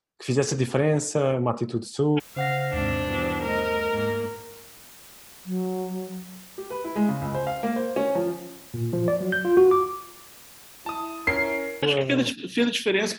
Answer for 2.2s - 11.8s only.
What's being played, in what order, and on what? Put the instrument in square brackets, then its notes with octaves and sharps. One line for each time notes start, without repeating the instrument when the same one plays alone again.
[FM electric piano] C#3 F#5 A#6 [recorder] C5 [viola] F5
[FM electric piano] D#2 [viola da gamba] G#2 C3 [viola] D4
[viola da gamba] G2 B2 E3
[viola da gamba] A3 D#5 [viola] A#4
[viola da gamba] G#2 G#3 A#3
[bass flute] F#3
[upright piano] G4
B4
E4
G#3
C#3
C#2
C5
F5
A#3
C5
C#4
F3
[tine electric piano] A#2
F3
D5
F#3
G6
F4
F#4
D6
[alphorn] E4 [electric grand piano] A5 D#6
[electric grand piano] C#4 A#4 [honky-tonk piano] C7